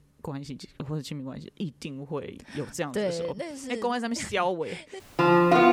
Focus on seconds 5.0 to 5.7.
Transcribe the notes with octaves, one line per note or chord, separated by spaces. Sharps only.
F3
B3 F4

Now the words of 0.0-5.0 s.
关系或者亲密关系一定会有这样子的时候，哎，公开上面消委，